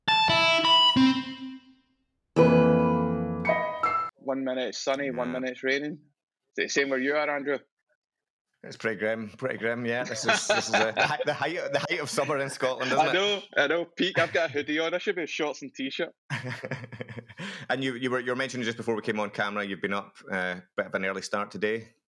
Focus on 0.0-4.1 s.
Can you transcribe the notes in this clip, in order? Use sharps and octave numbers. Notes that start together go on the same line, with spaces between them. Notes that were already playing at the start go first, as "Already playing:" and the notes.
A5
E4
B5
C4
F2 E3 A#3 B4
D#5 B5 C#7
E6 C7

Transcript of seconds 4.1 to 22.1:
One minute it's sunny, one minute it's raining the same where you are, Andrew? It's pretty grim, pretty grim. Yeah, this is this is the, the height the height of summer in Scotland, isn't I know, it? I know. Peak. I've got a hoodie on. I should be shorts and t-shirt. and you you were you were mentioning just before we came on camera. You've been up a uh, bit of an early start today.